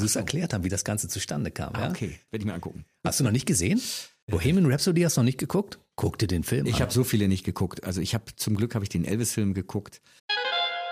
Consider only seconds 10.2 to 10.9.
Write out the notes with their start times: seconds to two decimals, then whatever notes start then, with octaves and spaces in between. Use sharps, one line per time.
10.29 G#5
10.37 B4
10.44 C5
10.52 F5